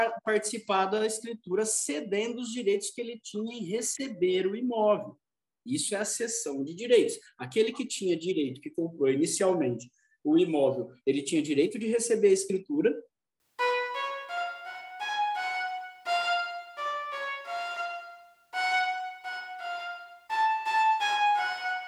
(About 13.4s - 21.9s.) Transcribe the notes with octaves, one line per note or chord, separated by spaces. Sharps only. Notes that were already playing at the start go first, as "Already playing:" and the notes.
B4
C#5
F5
F#5
G#5
F#5
F5
D5
C#5
F5
F#5
F#5
F5
A5
A5
G#5
F#5